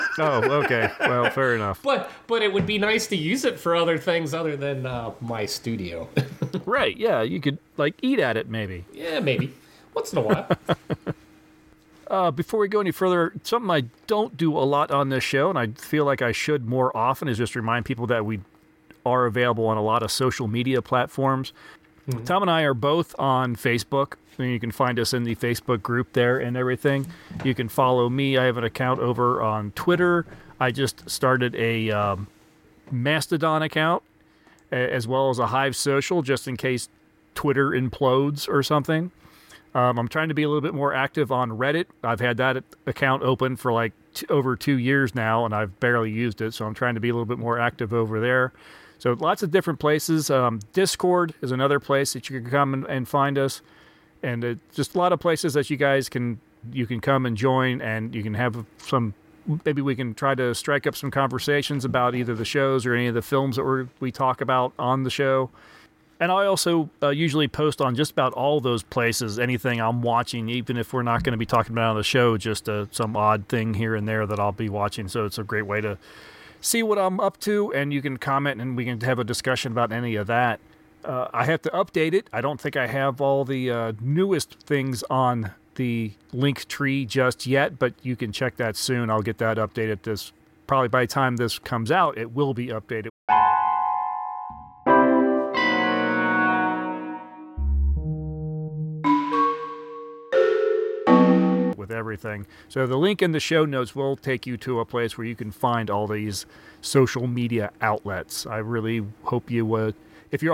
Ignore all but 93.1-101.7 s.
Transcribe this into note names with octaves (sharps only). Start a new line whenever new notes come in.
F#5 G#5 A5 B5 C6
C4 E4 G4 C5 D5 B5
B2 F#3 A#3 D#4 C5 B5
C#2
D#3
D4 B5
A#4 C#6
F#4 G#4 A4 C5
F#3 B3 C4 E4 B4 G5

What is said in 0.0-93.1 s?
Oh, okay. Well, fair enough. but but it would be nice to use it for other things other than uh, my studio. Right. Yeah. You could, like, eat at it maybe. yeah, maybe once in a while. Uh, before we go any further, something I don't do a lot on this show, and I feel like I should more often, is just remind people that we are available on a lot of social media platforms. Tom and I are both on Facebook. and You can find us in the Facebook group there and everything. You can follow me. I have an account over on Twitter. I just started a um, Mastodon account as well as a Hive Social just in case Twitter implodes or something. Um, I'm trying to be a little bit more active on Reddit. I've had that account open for like t- over two years now, and I've barely used it. So I'm trying to be a little bit more active over there. So lots of different places. Um, Discord is another place that you can come and, and find us, and uh, just a lot of places that you guys can you can come and join, and you can have some. Maybe we can try to strike up some conversations about either the shows or any of the films that we're, we talk about on the show. And I also uh, usually post on just about all those places anything I'm watching, even if we're not going to be talking about on the show, just uh, some odd thing here and there that I'll be watching. So it's a great way to see what I'm up to, and you can comment and we can have a discussion about any of that. Uh, I have to update it. I don't think I have all the uh, newest things on the link tree just yet, but you can check that soon. I'll get that updated this probably by the time this comes out, it will be updated